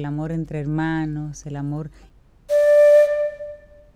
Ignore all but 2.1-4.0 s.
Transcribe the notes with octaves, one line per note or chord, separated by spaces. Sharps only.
D5